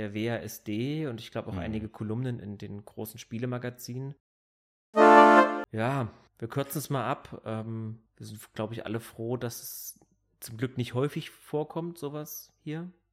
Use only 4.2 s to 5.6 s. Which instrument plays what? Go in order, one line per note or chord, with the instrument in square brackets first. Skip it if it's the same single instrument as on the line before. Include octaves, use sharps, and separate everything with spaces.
[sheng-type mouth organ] A3 D4 F4 A4 D#5
D5
C5